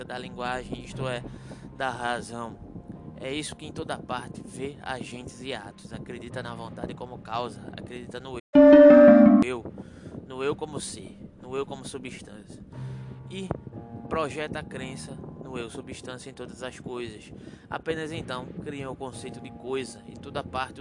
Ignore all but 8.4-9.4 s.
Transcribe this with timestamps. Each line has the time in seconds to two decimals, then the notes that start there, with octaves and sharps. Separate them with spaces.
8.55 C#4 D5
8.73 D4
8.90 B3
9.08 A3
9.26 G#3